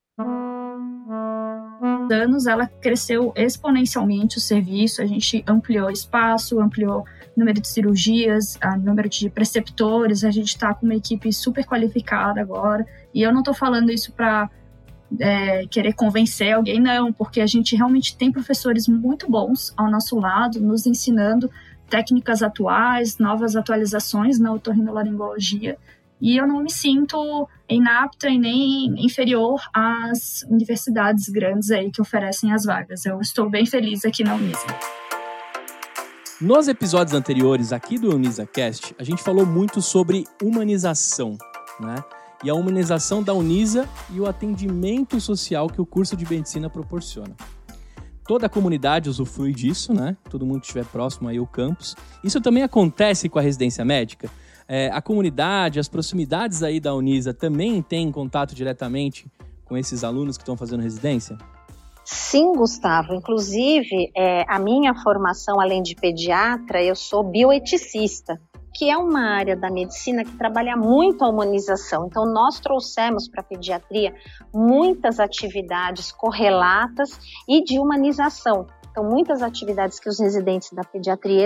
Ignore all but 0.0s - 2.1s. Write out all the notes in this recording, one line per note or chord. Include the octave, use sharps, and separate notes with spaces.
A3
B3
A3
B3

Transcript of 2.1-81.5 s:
anos ela cresceu exponencialmente o serviço, a gente ampliou espaço, ampliou número de cirurgias, a número de preceptores, a gente está com uma equipe super qualificada agora e eu não estou falando isso para é, querer convencer alguém, não, porque a gente realmente tem professores muito bons ao nosso lado, nos ensinando técnicas atuais, novas atualizações na otorrinolaringologia, e eu não me sinto inapta e nem inferior às universidades grandes aí que oferecem as vagas. Eu estou bem feliz aqui na Unisa. Nos episódios anteriores aqui do UnisaCast, a gente falou muito sobre humanização, né? E a humanização da Unisa e o atendimento social que o curso de medicina proporciona. Toda a comunidade usufrui disso, né? Todo mundo que estiver próximo aí ao campus. Isso também acontece com a residência médica. É, a comunidade, as proximidades aí da Unisa também têm contato diretamente com esses alunos que estão fazendo residência? Sim, Gustavo. Inclusive, é, a minha formação, além de pediatra, eu sou bioeticista, que é uma área da medicina que trabalha muito a humanização. Então, nós trouxemos para a pediatria muitas atividades correlatas e de humanização. Então, muitas atividades que os residentes da pediatria